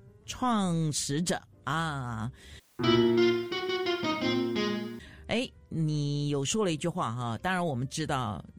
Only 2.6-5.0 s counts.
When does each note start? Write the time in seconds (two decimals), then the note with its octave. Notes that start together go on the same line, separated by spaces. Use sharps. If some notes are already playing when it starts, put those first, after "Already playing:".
2.79 B2
2.84 A#2 E4
3.18 F4
3.52 F#4
3.69 F#4
3.86 F4
4.04 D#4
4.21 A#2 C4
4.56 G#3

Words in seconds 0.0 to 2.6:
创始者啊。